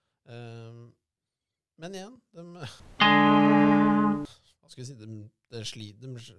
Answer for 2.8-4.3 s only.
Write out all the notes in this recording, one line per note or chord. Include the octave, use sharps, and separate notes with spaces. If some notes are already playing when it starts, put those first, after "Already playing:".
D3 G#3